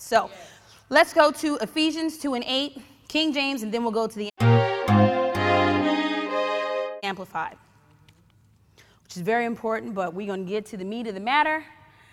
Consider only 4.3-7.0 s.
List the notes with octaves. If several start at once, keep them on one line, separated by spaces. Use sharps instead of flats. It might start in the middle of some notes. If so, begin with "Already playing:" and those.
A#2 G4 A#4 C#5
G#2 C4 F4 C5
G2 C4 F4 G#4 D#5
D#4 G#4 D#5
G#4 C5 D#5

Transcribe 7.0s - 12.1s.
Amplified which is very important, but we're going to get to the meat of the matter